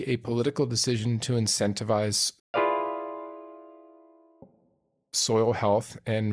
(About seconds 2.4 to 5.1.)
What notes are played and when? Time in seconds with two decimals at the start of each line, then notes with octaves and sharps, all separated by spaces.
2.54 E4 F4 G#4 B4 D5 F5